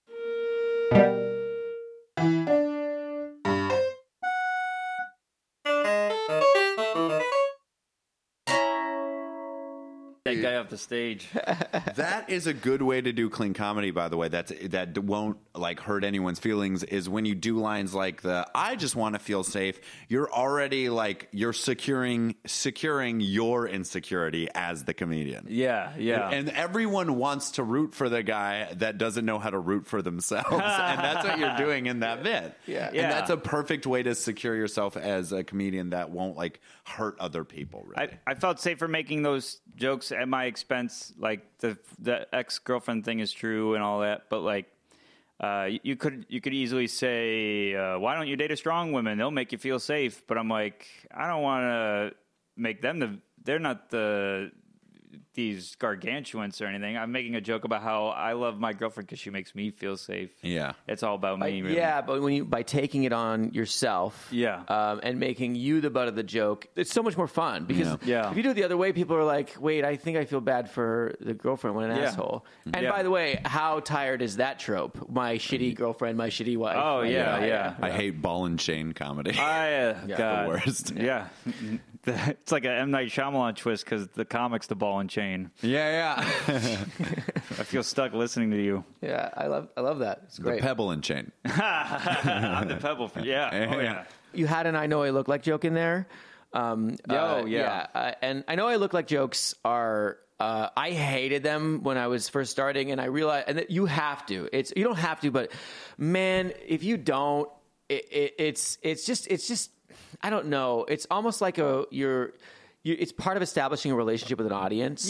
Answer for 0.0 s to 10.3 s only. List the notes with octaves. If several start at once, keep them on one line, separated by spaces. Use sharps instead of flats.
A#4
B2 G3
E3
D4
G2
C5
F#5
D4
G#3
A4
D#3
C#5
G4
A3
E3
D#3
B4
C#5
C#4 E4 A#5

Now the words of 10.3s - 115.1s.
that guy off the stage. That is a good way to do clean comedy, by the way. That's that won't like hurt anyone's feelings. Is when you do lines like the "I just want to feel safe." You're already like you're securing securing your insecurity as the comedian. Yeah, yeah. And everyone wants to root for the guy that doesn't know how to root for themselves. and that's what you're doing in that bit. Yeah. And Yeah. that's a perfect way to secure yourself as a comedian that won't like hurt other people. Really. I, I felt safer making those jokes at my expense. Like the the ex girlfriend thing is true and all that, but like. Uh, you could you could easily say, uh, "Why don't you date a strong woman? They'll make you feel safe." But I'm like, I don't want to make them the. They're not the these gargantuans or anything. I'm making a joke about how I love my girlfriend because she makes me feel safe. Yeah. it's all about By- me. Really. Yeah, but when you by taking it on yourself, Yeah. um, and making you the butt of the joke, it's so much more fun. Because Yeah. Yeah. if you do it the other way, people are like, "Wait, I think I feel bad for the girlfriend when an Yeah. asshole." And Yeah. by the way, how tired is that trope? My shitty girlfriend, my shitty wife. Oh, Like, yeah, yeah. I hate ball and chain comedy. I, uh, Yeah. God. The worst. Yeah. it's like an M Night Shyamalan twist because the comic's the ball and chain. Yeah, yeah. I feel stuck listening to you. Yeah, I love I love that. It's The great. pebble and chain. I'm the pebble. For, yeah. Oh yeah. you had an I know I look like joke in there. Um, Oh, uh, yeah. Uh, and I know I look like jokes are. Uh, I hated them when I was first starting, and I realized, and that you have to. It's you don't have to, but man, if you don't, it, it, it's it's just it's just I don't know. It's almost like a you're. You, it's part of establishing a relationship with an audience.